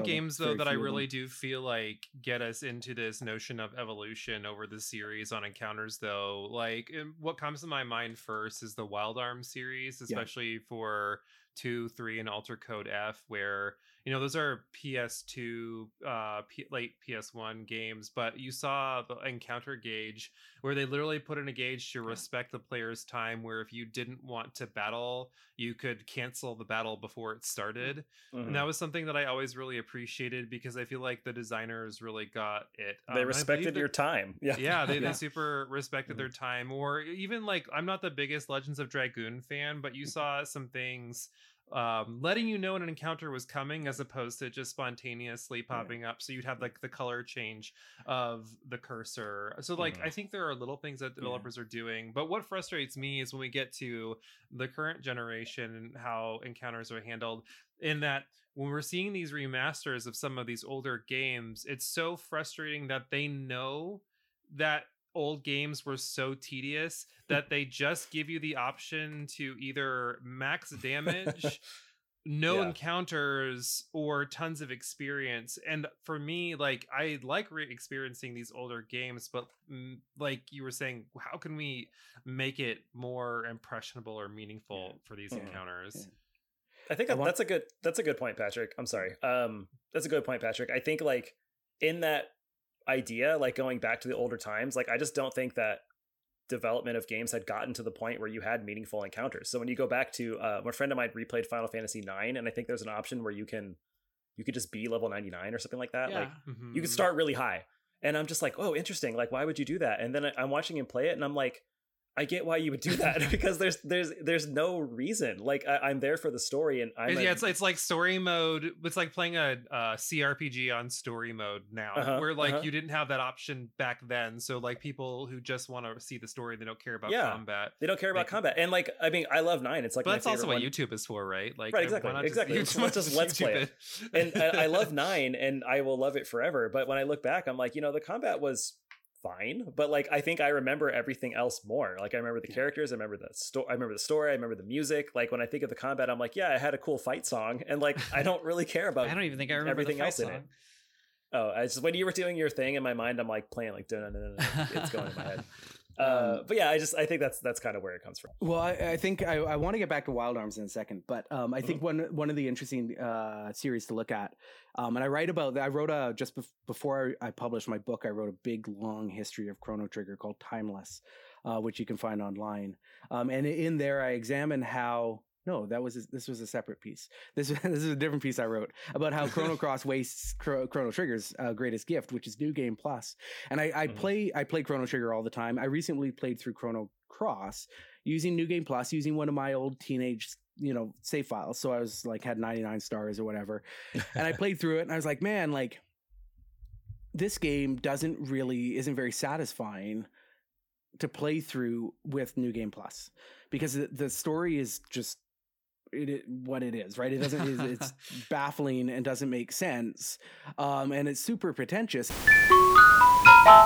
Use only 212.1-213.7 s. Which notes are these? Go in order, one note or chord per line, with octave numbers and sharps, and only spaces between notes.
A6 D7
F#4 C#6
D#6 F#6
B5
A#5 B5 F6 D#7
E5 G#5 A5 C6 E6